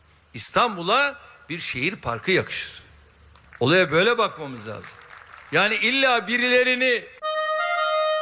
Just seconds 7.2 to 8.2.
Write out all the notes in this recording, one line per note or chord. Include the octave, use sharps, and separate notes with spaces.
D#5
D#5
D#5
F5
D#5